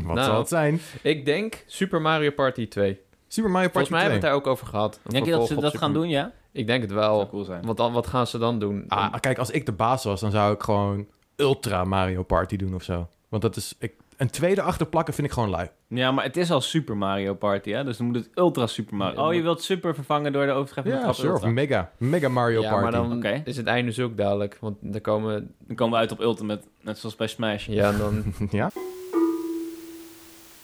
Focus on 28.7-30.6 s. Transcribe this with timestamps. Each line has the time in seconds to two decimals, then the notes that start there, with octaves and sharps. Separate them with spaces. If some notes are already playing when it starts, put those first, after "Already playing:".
28.76 F#4
29.13 E4 F4 G#4 A4 B5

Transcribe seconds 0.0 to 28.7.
Wat nou, zal het zijn? ik denk Super Mario Party 2. Super Mario Party Volgens mij hebben we 2. het daar ook over gehad. Een Denk je dat ze op dat gaan doen, ja? Ik denk het Dat zou wel. cool zijn. Want dan, wat gaan ze dan doen? Ah, kijk, als ik de baas was, dan zou ik gewoon Ultra Mario Party doen of zo. Want dat is... Ik, een tweede achterplakken vind ik gewoon lui. Ja, maar het is al Super Mario Party, hè? Dus dan moet het Ultra Super Mario... Oh, je wilt Super vervangen door de overtreffende Ja, trap sure. Of Ultra. Mega. Mega Mario ja, Party. maar dan Oké. is het einde zoek dadelijk. Want dan komen... Dan komen we uit op Ultimate, net zoals bij Smash. Ja, dan, ja?